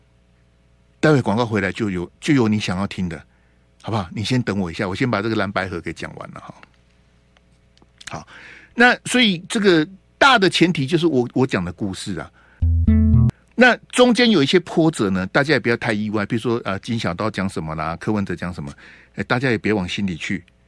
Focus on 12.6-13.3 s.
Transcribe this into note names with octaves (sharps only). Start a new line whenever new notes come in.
E2
E2 A3
B2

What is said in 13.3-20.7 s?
那中间有一些波折呢，大家也不要太意外。比如说呃，金小刀讲什么啦，柯文哲讲什么，哎，大家也别往心里去。